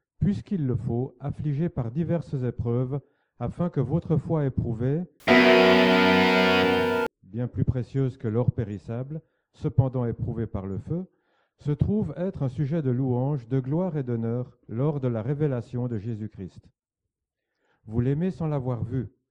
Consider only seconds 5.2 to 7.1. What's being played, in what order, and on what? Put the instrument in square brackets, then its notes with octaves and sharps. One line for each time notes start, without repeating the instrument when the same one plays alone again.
[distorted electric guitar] F#2 [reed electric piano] B3 F#4 E5 [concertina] A#4 B4 A5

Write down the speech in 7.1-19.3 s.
bien plus précieuse que l'or périssable, cependant éprouvée par le feu, se trouve être un sujet de louange, de gloire et d'honneur lors de la révélation de Jésus-Christ. Vous l'aimez sans l'avoir vu,